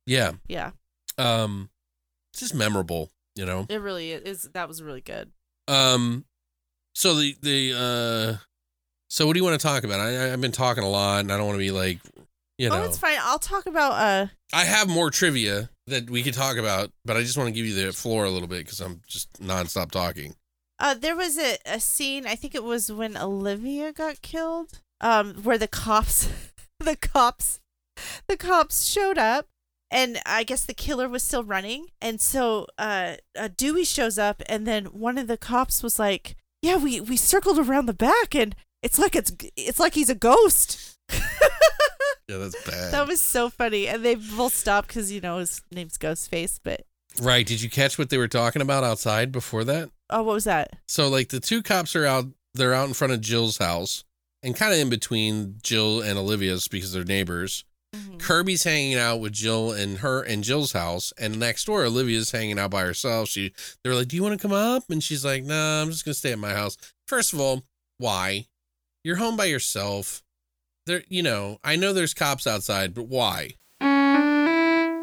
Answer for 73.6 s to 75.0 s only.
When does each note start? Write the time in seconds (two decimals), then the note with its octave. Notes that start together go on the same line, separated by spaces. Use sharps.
73.81 C#4
74.14 D4
74.47 E4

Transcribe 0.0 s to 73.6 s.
yeah. Yeah. Um, it's just memorable, you know. It really is. That was really good. Um, so the the uh, so what do you want to talk about? I- I've been talking a lot, and I don't want to be like, you know, Oh, it's fine. I'll talk about uh I have more trivia that we could talk about, but I just want to give you the floor a little bit because I'm just nonstop talking. Uh, there was a, a scene. I think it was when Olivia got killed. Um, where the cops, the cops, the cops showed up, and I guess the killer was still running. And so, uh, uh, Dewey shows up, and then one of the cops was like, "Yeah, we we circled around the back, and it's like it's it's like he's a ghost." Yeah, that's bad. that was so funny, and they both stopped because you know his name's Ghostface. But right? Did you catch what they were talking about outside before that? oh, what was that? So like the two cops are out they're out in front of Jill's house and kind of in between Jill and Olivia's because they're neighbors. Mhm. Kirby's hanging out with Jill and her and Jill's house and next door Olivia's hanging out by herself. She they're like, "Do you want to come up?" and she's like, "No, I'm just going to stay at my house." First of all, why? You're home by yourself. There, you know, I know there's cops outside, but why?